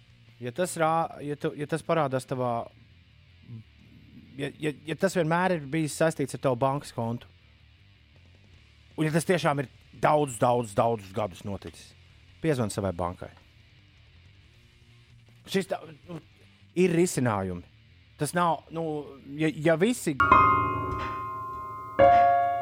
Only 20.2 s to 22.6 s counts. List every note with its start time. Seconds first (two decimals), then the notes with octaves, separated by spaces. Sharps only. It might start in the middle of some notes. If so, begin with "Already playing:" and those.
Already playing: C#6 D#6 F6
20.32 C6 D#6
21.99 C#5 F5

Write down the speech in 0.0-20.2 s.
ja tas, rā, ja tu, ja tas parādās tavā, ja, ja, ja tas vienmēr ir bijis saistīts ar tavu bankas kontu, un ja tas tiešām ir daudz, daudz, daudzus gadus noticis, piezvan savai bankai. Šis tā, nu, ir risinājumi. Tas nav, nu, ja, ja visi